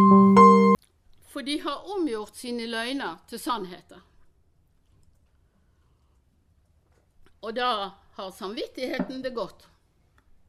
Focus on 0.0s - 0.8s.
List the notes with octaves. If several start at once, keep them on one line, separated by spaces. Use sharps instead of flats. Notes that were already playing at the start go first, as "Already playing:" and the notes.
Already playing: G3 C6
G3
A#4 C6